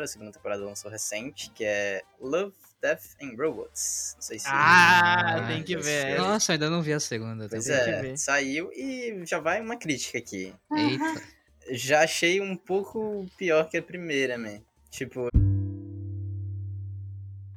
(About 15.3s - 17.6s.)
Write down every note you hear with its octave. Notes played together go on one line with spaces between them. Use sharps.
G2 E4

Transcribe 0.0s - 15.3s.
a segunda temporada lançou recente, que é Love, Death and Robots. Não sei se... Ah, Ah, tem que ver. sei. Nossa, ainda não vi a segunda. Pois tem que que é, ver. saiu e já vai uma crítica aqui. Eita. Já achei um pouco pior que a primeira, man. Tipo,